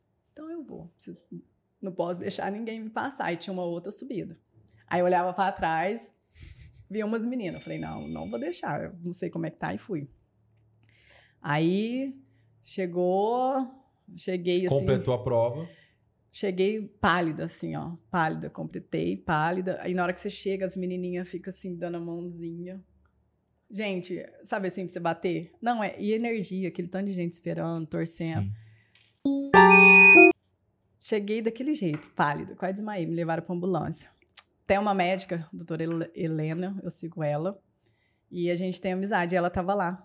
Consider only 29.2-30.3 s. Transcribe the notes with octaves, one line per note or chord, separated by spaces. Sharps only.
C#4
F#3 G4 G#4 A5 A#5 C#6 A6
D#7
E4 F#4 F5